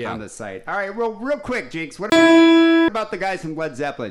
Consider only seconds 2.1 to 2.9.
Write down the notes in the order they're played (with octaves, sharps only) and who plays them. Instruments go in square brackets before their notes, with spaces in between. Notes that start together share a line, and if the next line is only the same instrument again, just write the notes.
[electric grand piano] E4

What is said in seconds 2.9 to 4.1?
about the guys from Led Zeppelin?